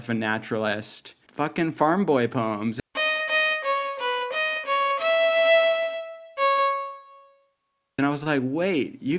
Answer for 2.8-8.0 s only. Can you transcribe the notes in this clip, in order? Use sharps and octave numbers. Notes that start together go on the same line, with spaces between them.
D#5
D#5
C#5
B4
D#5
C#5
E5
C#5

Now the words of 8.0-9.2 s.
And I was like, wait, you